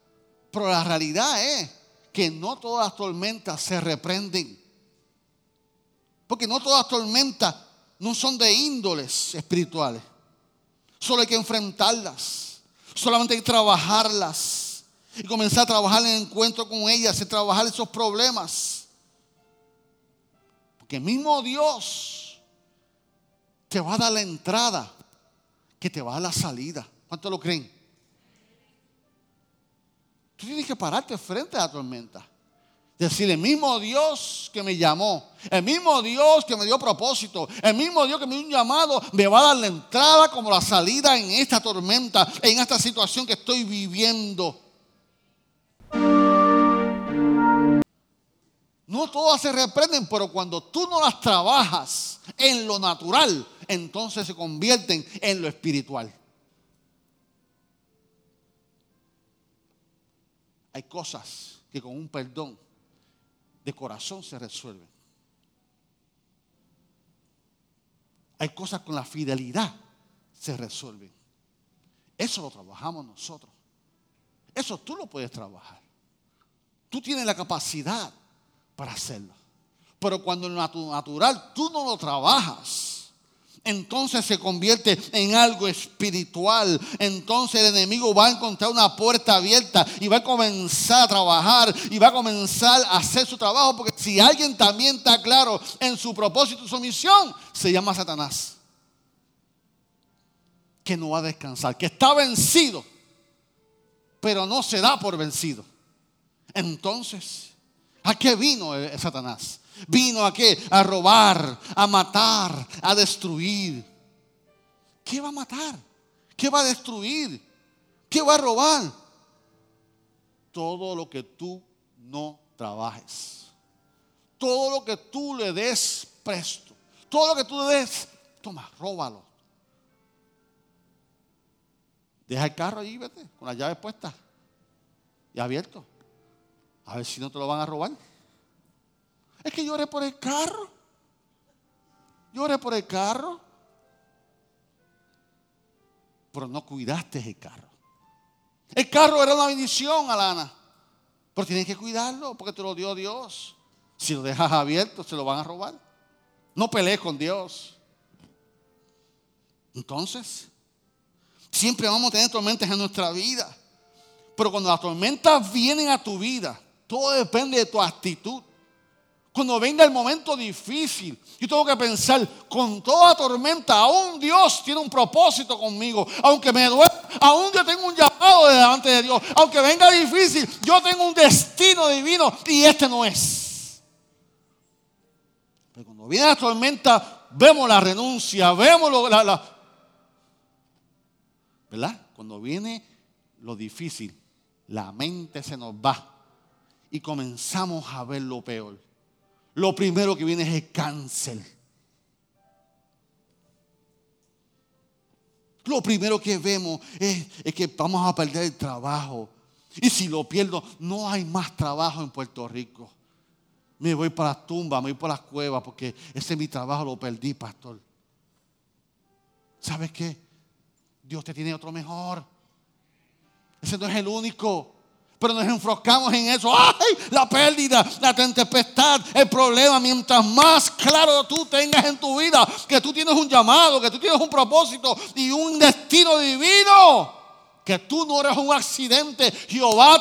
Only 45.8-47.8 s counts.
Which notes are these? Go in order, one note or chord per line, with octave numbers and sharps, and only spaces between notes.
G3 A#3 D4 A#4 D5
D3 A#3 D4
A#4